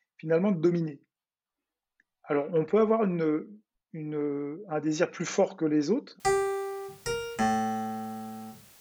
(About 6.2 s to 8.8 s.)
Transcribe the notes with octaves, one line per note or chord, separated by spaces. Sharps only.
G4
A#4
A2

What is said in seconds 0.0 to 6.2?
finalement, de dominer. Alors, on peut avoir une, une, un désir plus fort que les autres.